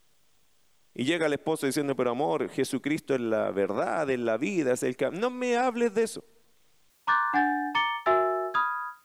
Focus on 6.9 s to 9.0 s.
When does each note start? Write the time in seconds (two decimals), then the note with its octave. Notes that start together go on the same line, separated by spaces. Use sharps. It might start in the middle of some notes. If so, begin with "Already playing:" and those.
7.07 A#5 C6 D6 F#6 G6 A6
7.33 D4 F#5 G#5 G6 A6
7.75 A#5 D6 A6 C#7 G7
8.06 F#4 A#4 E5 G#5 E6 A6
8.54 B5 D#6 F6 G#6